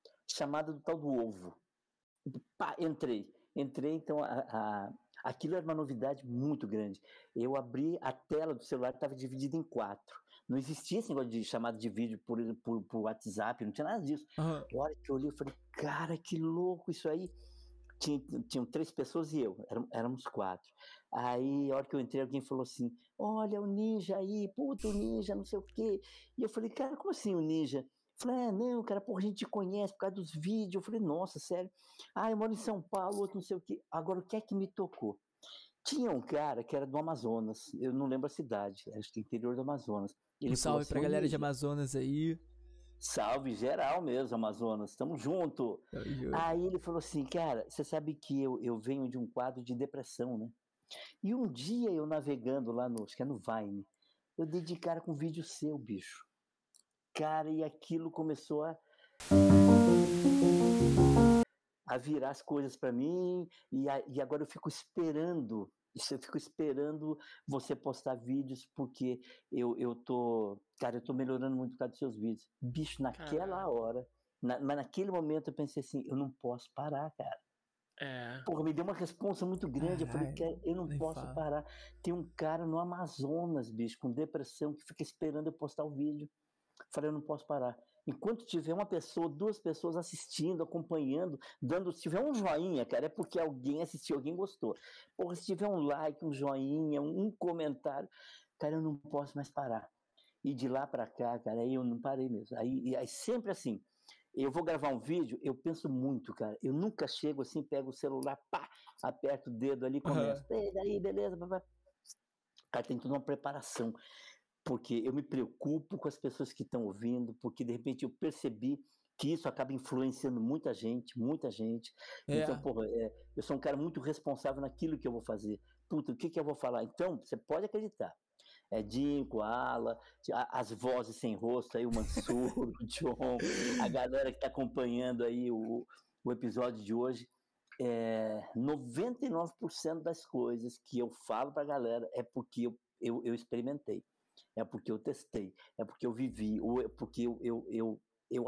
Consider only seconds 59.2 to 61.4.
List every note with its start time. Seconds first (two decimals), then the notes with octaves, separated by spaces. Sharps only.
59.31 G2
59.50 G2
59.68 A#3
59.87 F3
60.05 F3
60.24 C#4
60.42 F3
60.60 A#3
60.79 C#2
60.97 C#2
61.16 A#3